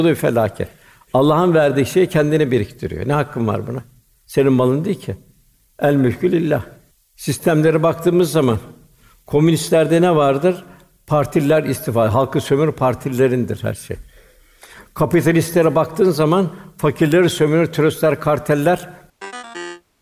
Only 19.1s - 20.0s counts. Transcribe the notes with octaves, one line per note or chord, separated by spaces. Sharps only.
G3
B3
A#3
F3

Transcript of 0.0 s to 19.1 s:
da bir felaket. Allah'ın verdiği şeyi kendine biriktiriyor. Ne hakkın var buna? Senin malın değil ki. El mülkü lillah. Sistemlere baktığımız zaman komünistlerde ne vardır? Partililer istifa, halkı sömür partilerindir her şey. Kapitalistlere baktığın zaman fakirleri sömürür, tröstler, karteller